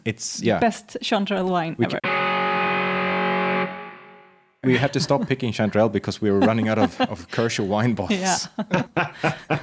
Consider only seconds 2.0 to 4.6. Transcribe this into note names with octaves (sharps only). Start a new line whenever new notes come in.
F#3 G#4